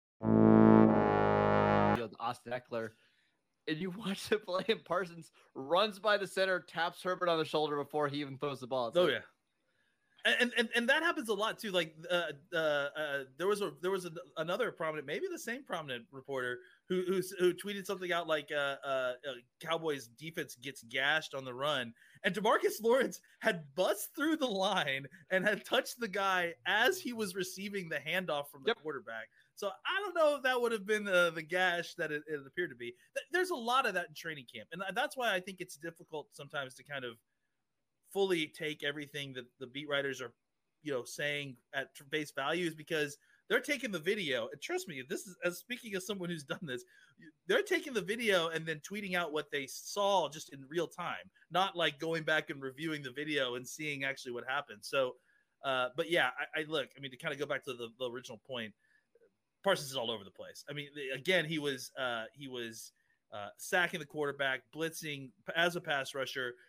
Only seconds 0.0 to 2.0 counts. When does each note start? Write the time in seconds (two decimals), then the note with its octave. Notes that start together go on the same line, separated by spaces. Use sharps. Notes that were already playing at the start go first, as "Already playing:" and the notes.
0.23 A1 A2
0.87 G#1 G#2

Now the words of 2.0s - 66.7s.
field to Austin Ekeler. And you watch the play, and Parsons runs by the center, taps Herbert on the shoulder before he even throws the ball. It's oh like, yeah, and, and and that happens a lot too. Like uh, uh, uh, there was a there was a, another prominent, maybe the same prominent reporter who who, who tweeted something out like uh, uh, uh, Cowboys defense gets gashed on the run, and Demarcus Lawrence had bust through the line and had touched the guy as he was receiving the handoff from the yep. quarterback. So I don't know if that would have been the, the gash that it, it appeared to be. There's a lot of that in training camp, and that's why I think it's difficult sometimes to kind of fully take everything that the beat writers are, you know, saying at face values because they're taking the video and trust me this is as speaking as someone who's done this they're taking the video and then tweeting out what they saw just in real time not like going back and reviewing the video and seeing actually what happened. So uh, but yeah I, I, look i mean to kind of go back to the, the, original point parsons is all over the place. I mean again he was uh, he was uh, sacking the quarterback, blitzing as a pass rusher.